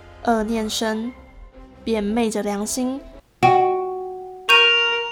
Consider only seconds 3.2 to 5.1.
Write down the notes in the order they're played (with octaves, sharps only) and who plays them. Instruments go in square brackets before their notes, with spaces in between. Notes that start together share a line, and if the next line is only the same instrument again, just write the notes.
[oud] F#4 [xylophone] G5
[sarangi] A#4 [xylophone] C#6 G6 D#7 [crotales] F7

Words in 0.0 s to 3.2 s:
恶念生，便昧着良心